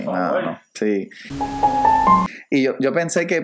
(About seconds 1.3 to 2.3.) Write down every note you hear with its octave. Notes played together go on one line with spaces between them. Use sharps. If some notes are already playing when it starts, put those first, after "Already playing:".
Already playing: C#3
G#5
C4 G#5
A5
F#3 C6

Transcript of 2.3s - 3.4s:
Y yo, yo pensé que,